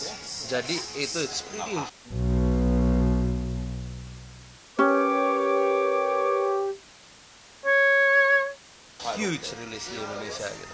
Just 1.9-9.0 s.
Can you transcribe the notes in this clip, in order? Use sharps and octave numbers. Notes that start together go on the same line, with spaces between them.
B1 B2
C#4 G4 A#4 B4 C#5 D6
C#5